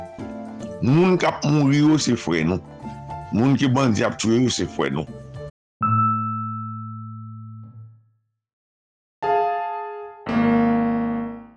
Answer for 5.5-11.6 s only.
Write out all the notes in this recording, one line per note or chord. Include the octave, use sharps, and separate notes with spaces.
A2 E6
G#4 F5 A5
G#1 A#3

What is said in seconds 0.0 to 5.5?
Moun kap moun riyo se fwe nou. Moun ki bandi ap tue yo se fwe nou.